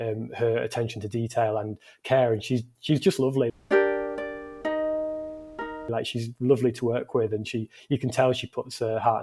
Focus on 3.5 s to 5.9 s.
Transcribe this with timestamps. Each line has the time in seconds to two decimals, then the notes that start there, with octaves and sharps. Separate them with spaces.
3.71 D4 G4 A#4 D5
4.18 D5
4.65 D#4 D#5
5.59 D#4 A#4